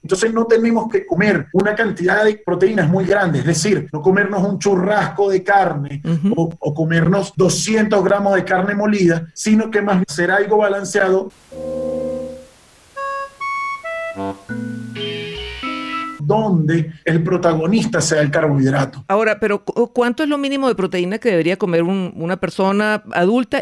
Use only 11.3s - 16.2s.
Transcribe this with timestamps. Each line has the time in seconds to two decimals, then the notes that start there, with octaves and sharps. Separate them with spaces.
11.53 D#2 B3 C5
12.96 C#5
13.41 C#6
13.84 E5
14.15 G2
14.49 A#2 A3 B3 F#6
14.96 E3 G#4 G7
15.35 B1 A#4 F#5
15.63 B3 C4 D#4 E4 E6
15.89 E6 B6